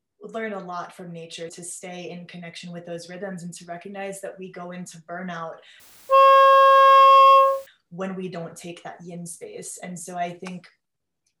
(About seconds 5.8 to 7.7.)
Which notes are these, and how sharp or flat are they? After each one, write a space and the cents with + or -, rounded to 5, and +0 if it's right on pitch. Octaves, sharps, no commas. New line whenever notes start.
C#5 -40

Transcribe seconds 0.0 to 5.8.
learn a lot from nature to stay in connection with those rhythms and to recognize that we go into burnout